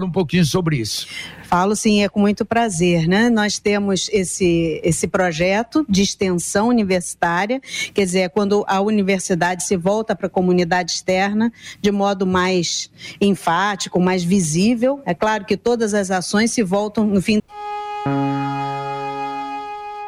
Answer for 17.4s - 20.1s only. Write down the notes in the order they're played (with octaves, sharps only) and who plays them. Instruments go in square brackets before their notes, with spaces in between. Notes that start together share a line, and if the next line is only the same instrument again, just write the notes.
[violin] G#4
[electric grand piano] C#3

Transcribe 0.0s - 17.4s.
um pouquinho sobre isso. Falo sim, é com muito prazer, né? Nós temos esse, esse projeto de extensão universitária, quer dizer, é quando a universidade se volta para a comunidade externa de modo mais enfático, mais visível. É claro que todas as ações se voltam, no fim